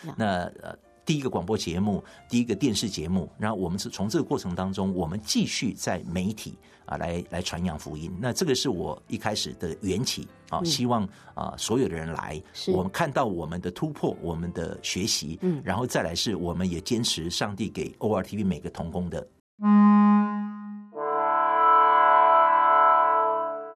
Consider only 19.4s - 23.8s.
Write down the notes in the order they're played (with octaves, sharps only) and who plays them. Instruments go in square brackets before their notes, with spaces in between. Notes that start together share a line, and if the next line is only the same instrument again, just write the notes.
[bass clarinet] G#3
[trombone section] D3 A3 E4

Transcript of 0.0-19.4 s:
那呃。第一个广播节目，第一个电视节目，然后我们是从这个过程当中，我们继续在媒体啊来来传扬福音。那这个是我一开始的缘起啊，希望啊所有的人来，我们看到我们的突破，我们的学习，嗯，然后再来是我们也坚持上帝给 ORTV 每个童工的。